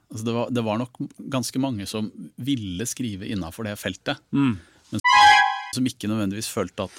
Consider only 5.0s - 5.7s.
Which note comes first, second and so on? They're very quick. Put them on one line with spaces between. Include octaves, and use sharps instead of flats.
B5 C6 G#5 G#6 G5